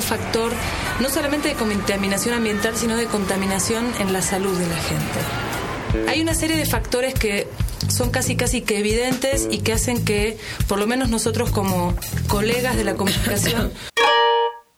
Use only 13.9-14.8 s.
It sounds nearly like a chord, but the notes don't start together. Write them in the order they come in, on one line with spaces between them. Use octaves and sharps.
A#4 C#5 G#5 D5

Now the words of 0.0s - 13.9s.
factor no solamente de contaminación ambiental, sino de contaminación en la salud de la gente. Hay una serie de factores que son casi casi que evidentes y que hacen que por lo menos nosotros como colegas de la comunicación